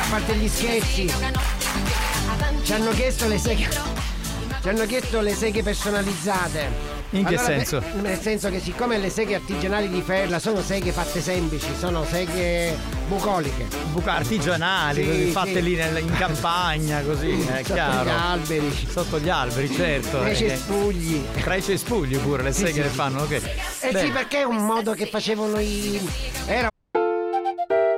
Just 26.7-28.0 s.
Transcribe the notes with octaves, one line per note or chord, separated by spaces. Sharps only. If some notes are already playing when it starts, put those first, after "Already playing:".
F4 A4
G5
G5
F5
G4 A#4 E5